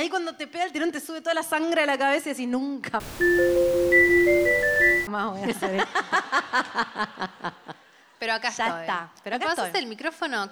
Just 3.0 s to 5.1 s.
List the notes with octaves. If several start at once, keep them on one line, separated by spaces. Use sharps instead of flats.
F4 A6
C5
C5
F4
F4 B6
F4 B6
D5 C7
B4 B6
D5 A6
A6
F4 B6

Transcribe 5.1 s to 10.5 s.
más voy a hacer esto. Pero acá Ya estoy. está, pero ¿Me acá estoy. el micrófono?